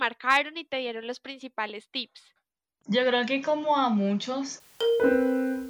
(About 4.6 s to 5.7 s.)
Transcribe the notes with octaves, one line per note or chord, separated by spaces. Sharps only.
A#4
C4 B4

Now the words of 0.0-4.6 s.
marcaron y te dieron los principales tips? Yo creo que como a muchos